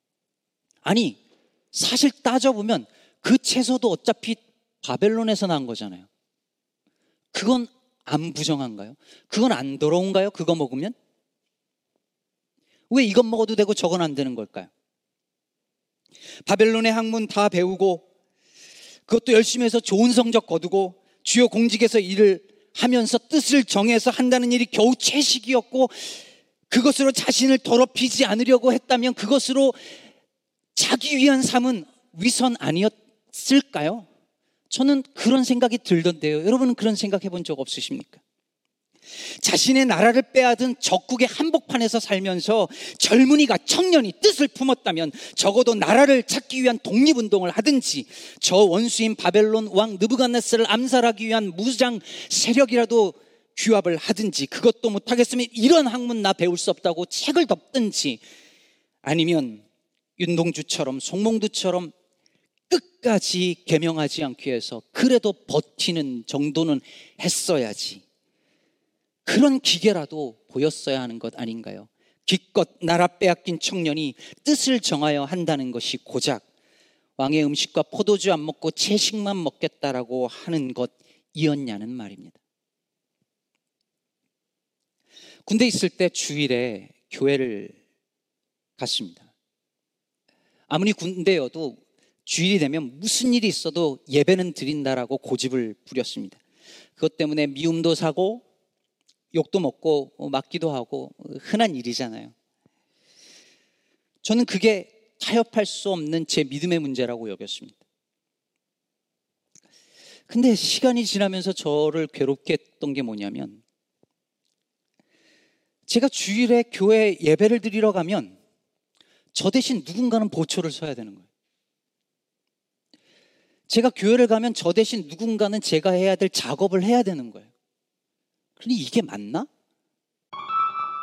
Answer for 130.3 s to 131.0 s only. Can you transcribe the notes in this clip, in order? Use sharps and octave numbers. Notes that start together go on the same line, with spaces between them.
C#6
D6
E6
D6
E6
D6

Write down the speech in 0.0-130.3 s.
아니, 사실 따져보면 그 채소도 어차피 바벨론에서 난 거잖아요. 그건 안 부정한가요? 그건 안 더러운가요? 그거 먹으면? 왜 이것 먹어도 되고 저건 안 되는 걸까요? 바벨론의 학문 다 배우고 그것도 열심히 해서 좋은 성적 거두고 주요 공직에서 일을 하면서 뜻을 정해서 한다는 일이 겨우 채식이었고 그것으로 자신을 더럽히지 않으려고 했다면 그것으로 자기 위한 삶은 위선 아니었을까요? 저는 그런 생각이 들던데요. 여러분은 그런 생각 해본 적 없으십니까? 자신의 나라를 빼앗은 적국의 한복판에서 살면서 젊은이가 청년이 뜻을 품었다면 적어도 나라를 찾기 위한 독립운동을 하든지 저 원수인 바벨론 왕 느부갓네스를 암살하기 위한 무장 세력이라도 규합을 하든지 그것도 못하겠으면 이런 학문 나 배울 수 없다고 책을 덮든지 아니면 윤동주처럼 송몽두처럼 끝까지 개명하지 않기 위해서 그래도 버티는 정도는 했어야지. 그런 기계라도 보였어야 하는 것 아닌가요? 기껏 나라 빼앗긴 청년이 뜻을 정하여 한다는 것이 고작 왕의 음식과 포도주 안 먹고 채식만 먹겠다라고 하는 것이었냐는 말입니다. 군대 있을 때 주일에 교회를 갔습니다. 아무리 군대여도 주일이 되면 무슨 일이 있어도 예배는 드린다라고 고집을 부렸습니다. 그것 때문에 미움도 사고 욕도 먹고 어, 맞기도 하고 흔한 일이잖아요. 저는 그게 타협할 수 없는 제 믿음의 문제라고 여겼습니다. 근데 시간이 지나면서 저를 괴롭게 했던 게 뭐냐면 제가 주일에 교회 예배를 드리러 가면 저 대신 누군가는 보초를 서야 되는 거예요. 제가 교회를 가면 저 대신 누군가는 제가 해야 될 작업을 해야 되는 거예요. 그런데 이게 맞나?